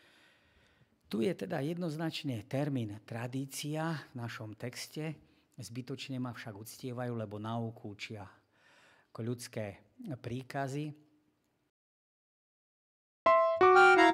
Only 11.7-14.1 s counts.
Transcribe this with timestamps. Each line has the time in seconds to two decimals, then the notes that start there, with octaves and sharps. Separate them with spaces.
13.26 E5 C6
13.61 F#4 D6
13.75 G5 F6
13.97 E4 F5 A#5